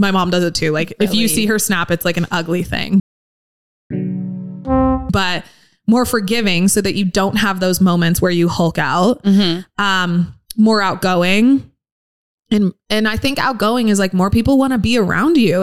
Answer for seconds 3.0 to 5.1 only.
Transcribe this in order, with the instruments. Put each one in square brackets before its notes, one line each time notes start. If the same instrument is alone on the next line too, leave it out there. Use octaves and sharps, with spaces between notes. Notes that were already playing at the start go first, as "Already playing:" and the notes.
[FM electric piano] B2 D3 F#3
[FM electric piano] A1 D2 [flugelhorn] C4